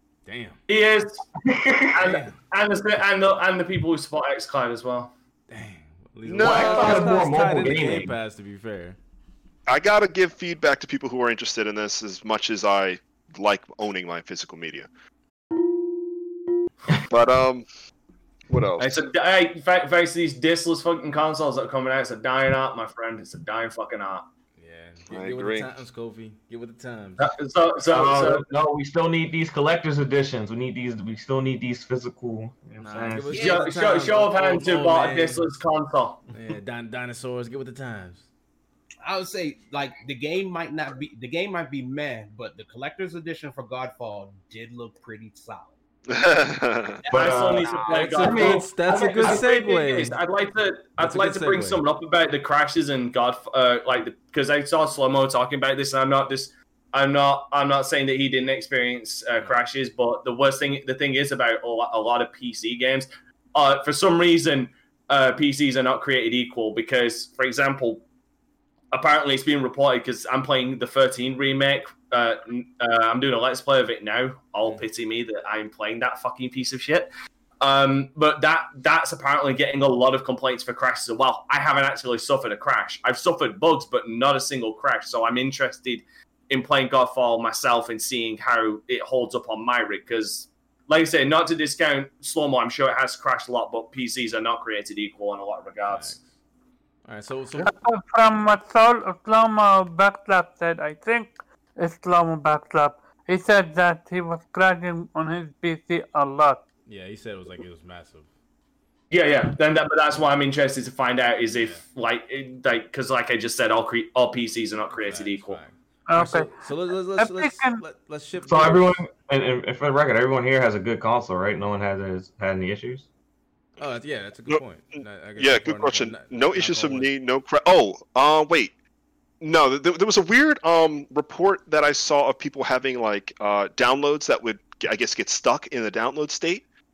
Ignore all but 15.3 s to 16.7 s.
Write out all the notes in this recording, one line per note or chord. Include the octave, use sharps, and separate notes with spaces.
E4
F4
F4